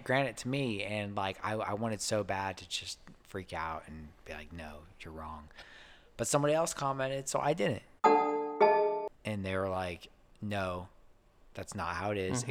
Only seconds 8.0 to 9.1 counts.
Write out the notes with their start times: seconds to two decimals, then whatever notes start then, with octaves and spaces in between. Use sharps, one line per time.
8.04 D4 A4 D5 F#5 A5 D#6
8.61 G#4 D#5 E5 A5